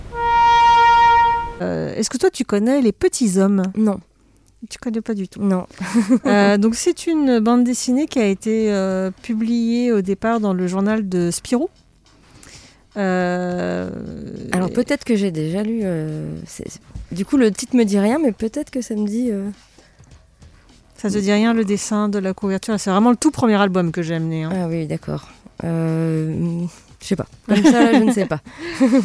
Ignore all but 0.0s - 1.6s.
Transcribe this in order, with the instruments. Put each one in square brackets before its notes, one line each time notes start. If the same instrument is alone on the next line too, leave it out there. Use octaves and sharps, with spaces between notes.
[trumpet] A#4